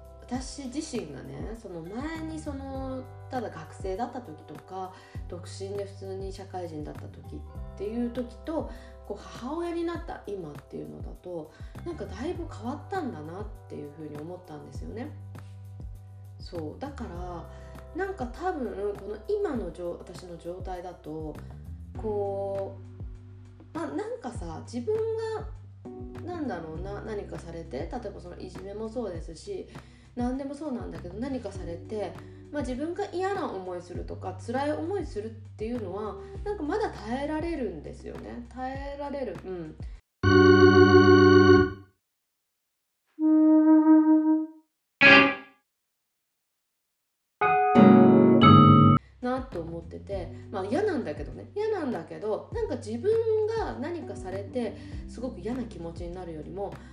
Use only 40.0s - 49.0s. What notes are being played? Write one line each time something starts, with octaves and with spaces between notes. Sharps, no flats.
G2 F#4 F#6
D#4
C#4 G4 G#5
G#4 F#5 D#6
A2 C#3 F#3 G#3 A#3 D#4
G1 G#2 G#4 D#6 E6 C#7 F#7